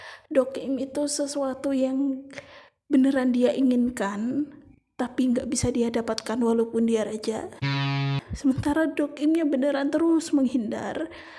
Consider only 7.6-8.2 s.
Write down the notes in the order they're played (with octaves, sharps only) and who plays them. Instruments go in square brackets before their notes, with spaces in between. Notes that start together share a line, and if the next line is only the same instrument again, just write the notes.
[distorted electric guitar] C#3